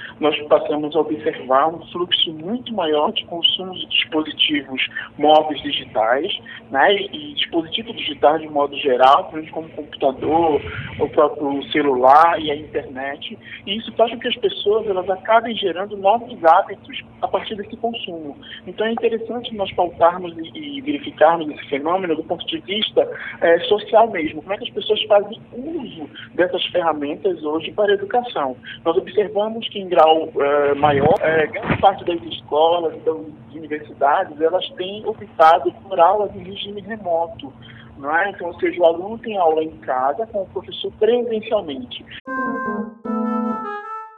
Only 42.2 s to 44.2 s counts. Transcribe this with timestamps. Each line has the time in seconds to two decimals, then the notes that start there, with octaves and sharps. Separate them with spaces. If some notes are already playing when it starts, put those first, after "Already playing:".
42.27 C4 C5
42.37 B3
42.46 A#3 C4
42.53 C5
42.66 G#3 A#3
43.05 A3 B3 A4
43.25 A4
43.44 A4
43.64 G#4
43.83 A4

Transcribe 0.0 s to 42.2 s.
nós passamos a observar um fluxo muito maior de consumo de dispositivos móveis digitais, né, e dispositivos digitais de modo geral, como computador, o próprio celular e a internet, e isso faz com que as pessoas elas acabem gerando novos hábitos a partir desse consumo. Então é interessante nós pautarmos e, verificarmos esse fenômeno do ponto de vista é, social mesmo, como é que as pessoas fazem uso dessas ferramentas hoje para educação. Nós observamos que, em grau uh, maior, uh, grande parte das escolas, das universidades, elas têm optado por aulas em regime remoto. É? Então, ou seja, o aluno tem aula em casa com o professor presencialmente.